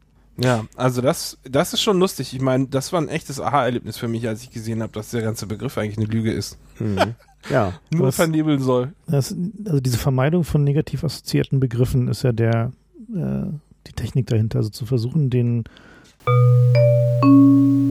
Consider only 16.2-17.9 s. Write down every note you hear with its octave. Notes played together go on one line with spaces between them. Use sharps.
B2
D5
C#4